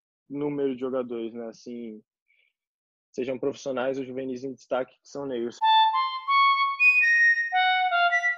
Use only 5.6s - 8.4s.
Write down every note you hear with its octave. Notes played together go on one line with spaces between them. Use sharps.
A5
C6
C#6
D#7
A#6
F#5
F5
B6